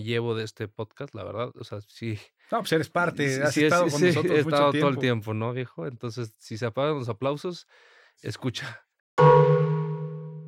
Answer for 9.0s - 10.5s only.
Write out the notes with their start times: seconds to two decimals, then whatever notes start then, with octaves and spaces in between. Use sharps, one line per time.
9.18 D3 D#3 A#4 B4 C#6